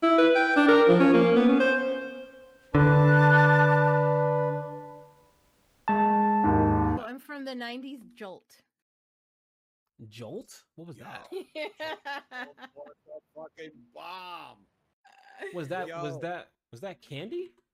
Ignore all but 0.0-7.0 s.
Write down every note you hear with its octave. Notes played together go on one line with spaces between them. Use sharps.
E4
B4
G5
D4
A#4
F3
C#4
A#3
B3
C#4
C5
D3 D4 B4 A5 D6 F#6
G#3 A5
D#2 G#2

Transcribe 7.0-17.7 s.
I'm from the '90s, Jolt." Jolt? What was that? What the fucking bomb? Was that was that was that candy?